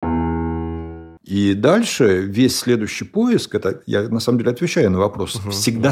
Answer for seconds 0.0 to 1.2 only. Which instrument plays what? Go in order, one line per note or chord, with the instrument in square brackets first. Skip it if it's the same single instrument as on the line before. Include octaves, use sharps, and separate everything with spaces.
[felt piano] E2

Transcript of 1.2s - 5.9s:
И дальше весь следующий поиск, это я на самом деле отвечаю на вопрос, угу, всегда